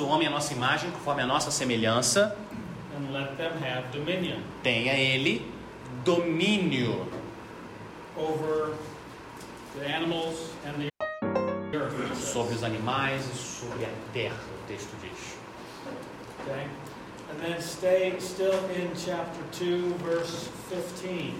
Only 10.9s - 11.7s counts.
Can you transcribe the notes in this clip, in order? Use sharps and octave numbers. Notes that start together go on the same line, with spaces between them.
D#5
G2 E3 G3 A#3 C#5
C5
C#5